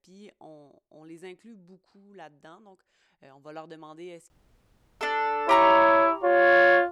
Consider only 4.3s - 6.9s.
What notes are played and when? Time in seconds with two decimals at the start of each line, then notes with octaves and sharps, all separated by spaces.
5.01 D4 A4
5.49 E4 G4 C#5 A#5 C#6
6.24 F4 C#5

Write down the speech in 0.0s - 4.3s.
puis on, on, les inclut beaucoup là-dedans. Donc, euh, on va leur demander est-ce